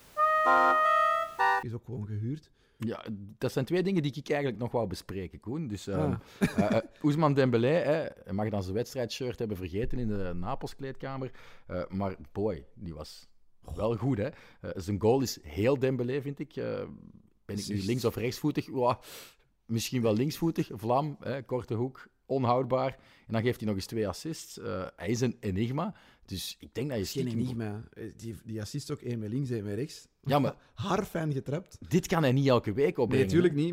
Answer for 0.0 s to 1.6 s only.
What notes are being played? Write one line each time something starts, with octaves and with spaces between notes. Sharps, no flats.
D#5
C4 F4 A#4
E5
G4 B4 A5 A#5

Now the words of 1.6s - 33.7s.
is ook gewoon gehuurd. Ja, dat zijn twee dingen die ik eigenlijk nog wou bespreken, Koen. Dus uh, ah. uh, Ousmane Dembélé hè, mag dan zijn wedstrijdshirt hebben vergeten in de Napels-kleedkamer. Uh, maar boy, die was wel goed, hè. zijn goal is heel Dembélé, vind ik. ben ik nu links- of rechtsvoetig? Wow, misschien wel linksvoetig. Vlam, hè, korte hoek, onhoudbaar. En dan geeft hij nog eens twee assists. hij is een enigma. Dus ik denk dat je... Geen enigma. Die, die assist ook één met links, één met rechts. Ja, maar... Haar fijn getrapt. Dit kan hij niet elke week opbrengen. Nee, natuurlijk niet.